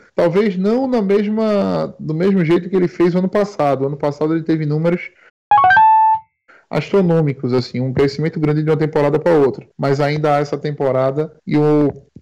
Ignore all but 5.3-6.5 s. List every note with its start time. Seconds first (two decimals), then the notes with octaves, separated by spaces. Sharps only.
5.51 G#5
5.58 C#6
5.64 F#5
5.70 G6
5.77 A5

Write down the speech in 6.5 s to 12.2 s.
astronômicos, assim, um crescimento grande de uma temporada para outra. Mas ainda há essa temporada e o,